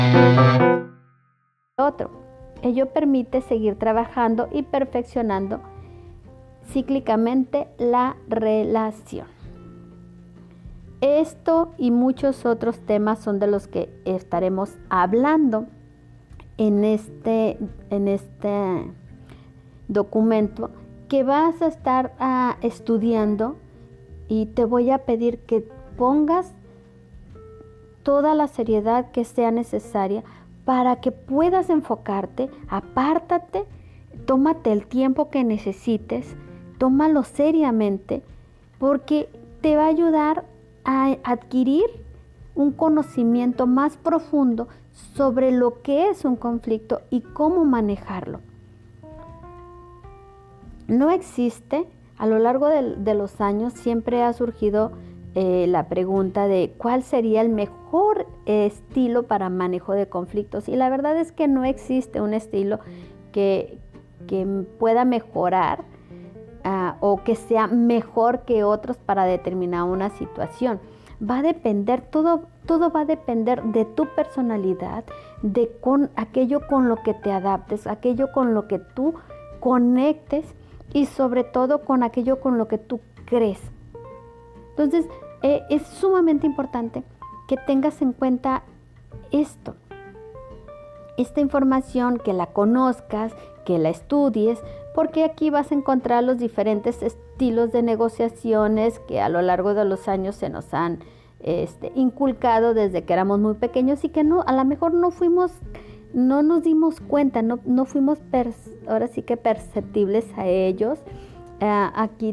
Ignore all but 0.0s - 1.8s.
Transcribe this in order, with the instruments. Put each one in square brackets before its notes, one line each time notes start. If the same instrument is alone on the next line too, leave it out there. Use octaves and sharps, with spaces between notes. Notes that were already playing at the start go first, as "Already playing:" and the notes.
Already playing: [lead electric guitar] B2
[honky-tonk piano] F3 B3
C3
F3 B3